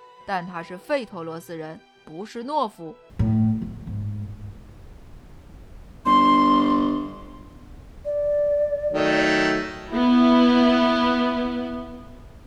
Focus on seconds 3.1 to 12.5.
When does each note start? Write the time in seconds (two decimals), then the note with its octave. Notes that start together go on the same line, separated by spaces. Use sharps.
3.19 A2
3.62 D2
3.87 G#2
6.06 G1 C6
8.05 D5
8.92 D#3 F#3 A3
9.92 B3 E4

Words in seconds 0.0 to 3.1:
但他是费托罗斯人，不是懦夫。